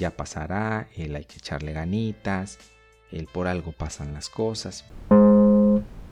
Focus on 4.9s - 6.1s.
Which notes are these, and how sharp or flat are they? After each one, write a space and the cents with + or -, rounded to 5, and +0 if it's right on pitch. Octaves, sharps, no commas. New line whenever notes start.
G#3 +0 C5 +0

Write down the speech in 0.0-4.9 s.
ya pasará, él hay que echarle ganitas, él por algo pasan las cosas,